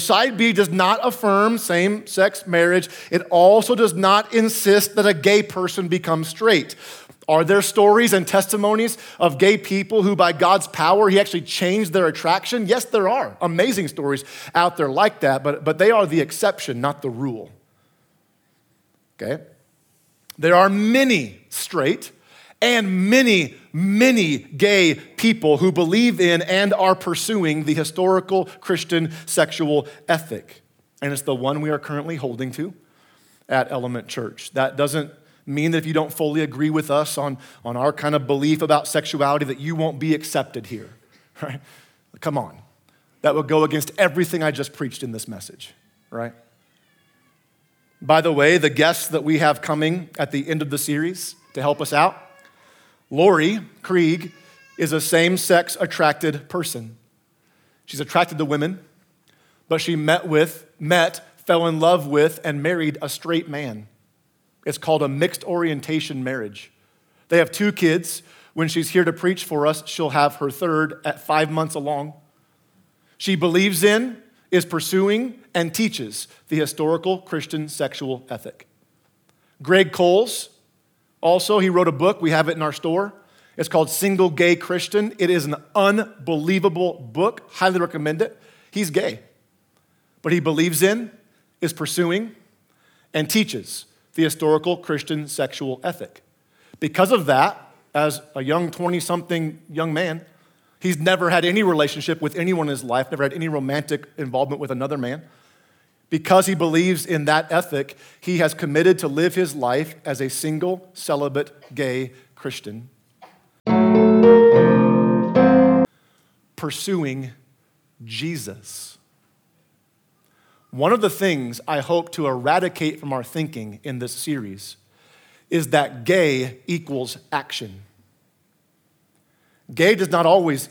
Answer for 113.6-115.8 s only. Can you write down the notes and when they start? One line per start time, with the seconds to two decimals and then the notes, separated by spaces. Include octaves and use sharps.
113.67 A2 F#3 A3
113.95 A4
114.23 A#4
114.52 D2 C3 F3
115.35 G#2 F3 G#3 C4